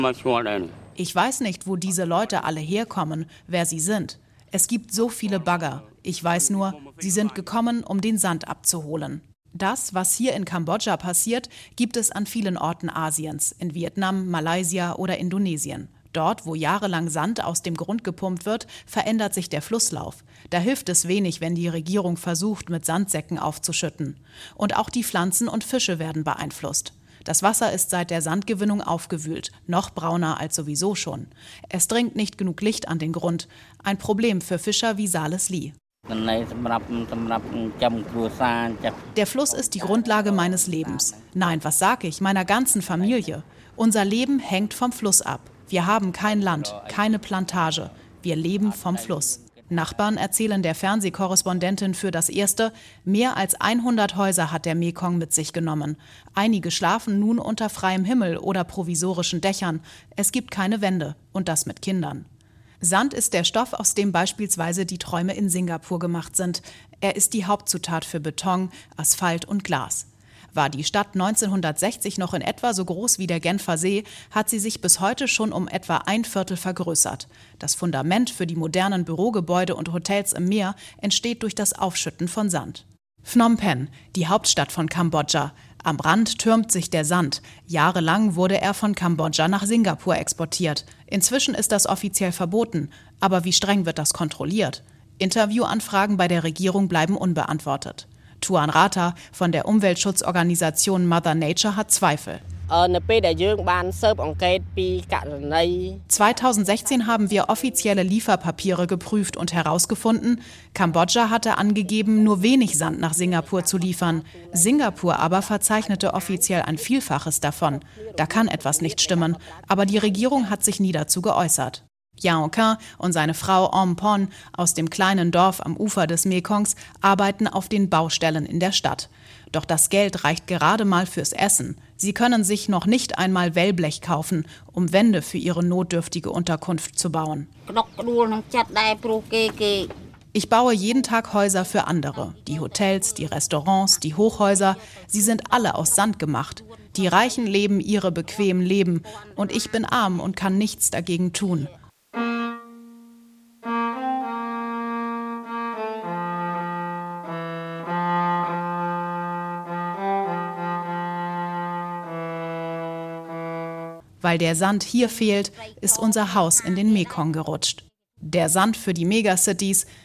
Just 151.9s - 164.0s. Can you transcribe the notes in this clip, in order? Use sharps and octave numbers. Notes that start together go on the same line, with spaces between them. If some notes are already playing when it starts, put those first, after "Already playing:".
A#3
A#3
C4
A#3
A#3
A3
F3
E3
F3
F3
F3
G3
F3
F3
F3
E3
E3